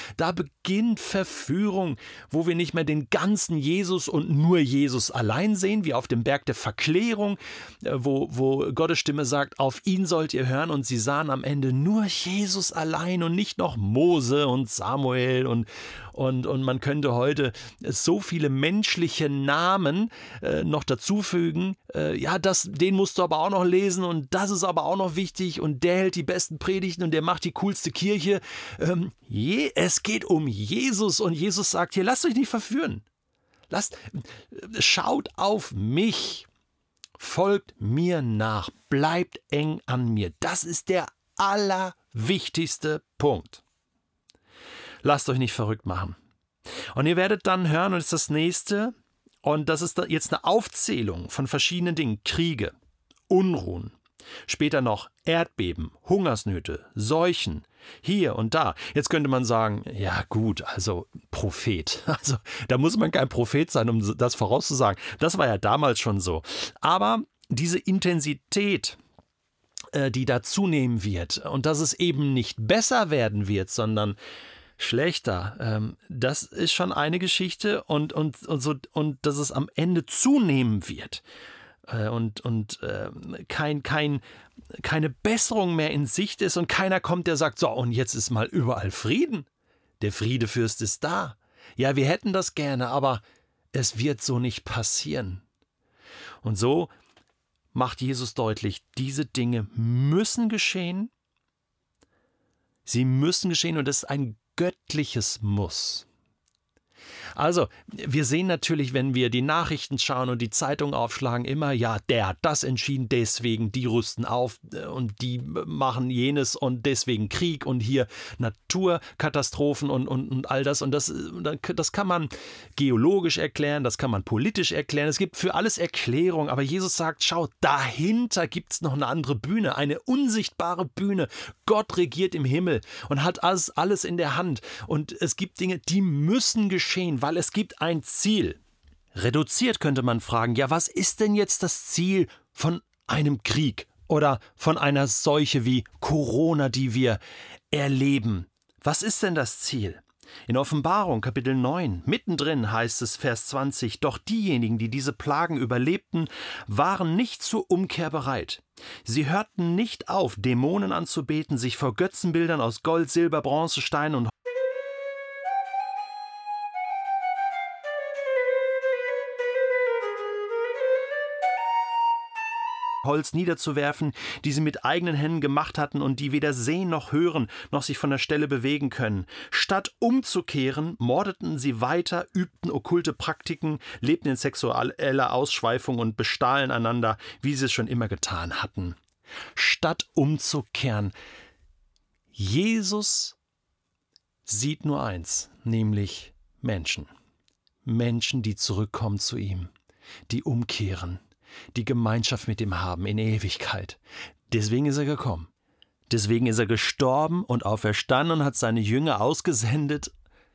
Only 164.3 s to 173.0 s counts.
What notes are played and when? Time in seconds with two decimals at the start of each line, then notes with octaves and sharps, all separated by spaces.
164.45 B4
164.54 C5
164.70 C#5
165.44 F#5
165.48 G5
165.64 G5
165.79 G#5
165.95 G#5
166.73 F#5
166.84 G#5
166.89 G5
167.04 G5
167.20 F#5
167.35 G5
167.50 F5
167.83 D5
167.98 C#5
168.14 C#5
168.25 C5
168.36 B4
168.47 C5
168.81 C5
168.92 B4
169.07 C#5
169.38 B4
169.54 C5
169.69 B4
169.86 A#4
170.01 G#4
170.16 G#4
170.48 A#4
170.64 B4
170.73 C#5
170.79 C5
170.95 C#5
171.10 D5
171.41 F#5
171.57 A#5
172.34 A5
172.51 A#5
172.66 B5
172.82 A#5